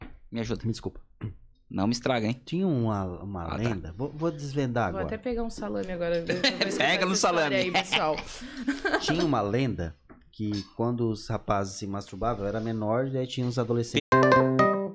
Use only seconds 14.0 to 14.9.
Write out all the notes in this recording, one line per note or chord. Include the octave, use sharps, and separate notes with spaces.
C3 C5
D5
C5
C3
G3 D#5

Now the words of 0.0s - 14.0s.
Me ajuda. Me desculpa. Não me estraga, hein? Tinha uma, uma Ah, tá. lenda. Vou, vou desvendar Vou agora. até pegar um salame agora. ver- ver se Pega no salame. Aí, pessoal. Tinha uma lenda que quando os rapazes se masturbavam, eu era menor, daí tinha uns adolescentes.